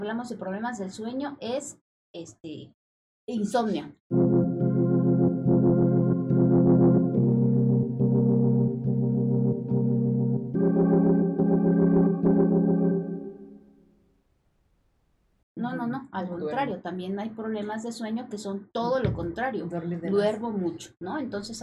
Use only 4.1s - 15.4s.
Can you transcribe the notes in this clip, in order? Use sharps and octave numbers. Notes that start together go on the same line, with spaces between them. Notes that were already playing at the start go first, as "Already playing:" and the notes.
Already playing: C3 F3 G#3 C4 F4
C3 F3 G#3 C4 F4
C3 F3 G#3 C4 F4
C3 F3 G#3 C4 F4
C3 G3 A#3
C3 G3 A#3
C3 G3 A#3
C3 G3 A#3
F3 G#3 C#4 G4
F3 G#3 C#4 G4
F3 G#3 C#4 G4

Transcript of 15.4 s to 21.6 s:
No, no, no, al contrario, también hay problemas de sueño que son todo lo contrario. Duermo mucho, ¿no? Entonces